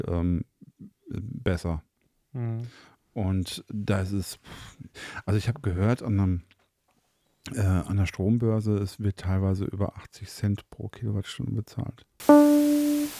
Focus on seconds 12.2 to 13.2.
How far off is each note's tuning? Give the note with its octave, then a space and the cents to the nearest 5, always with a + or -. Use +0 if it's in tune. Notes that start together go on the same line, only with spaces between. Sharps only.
D4 +0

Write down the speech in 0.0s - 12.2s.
ähm, besser. Mhm. Und da ist es, also ich habe gehört, an, einem, äh, an der Strombörse, es wird teilweise über 80 Cent pro Kilowattstunde bezahlt.